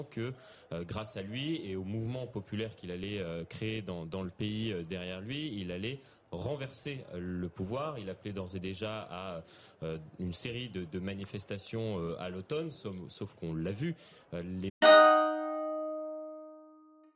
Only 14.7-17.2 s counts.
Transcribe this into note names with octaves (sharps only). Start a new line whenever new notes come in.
D#4 F#5 G5 D#6